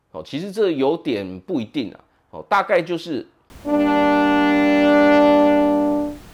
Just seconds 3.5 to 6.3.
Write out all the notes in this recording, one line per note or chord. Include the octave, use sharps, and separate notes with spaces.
G3 A#3 D4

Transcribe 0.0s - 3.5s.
哦，其实这有点不一定啊。哦，大概就是。